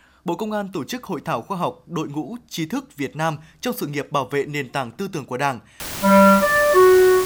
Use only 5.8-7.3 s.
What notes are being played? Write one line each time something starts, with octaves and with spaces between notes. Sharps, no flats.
G3
D5
F#4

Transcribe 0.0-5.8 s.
Bộ Công an tổ chức hội thảo khoa học đội ngũ trí thức Việt Nam trong sự nghiệp bảo vệ nền tảng tư tưởng của Đảng.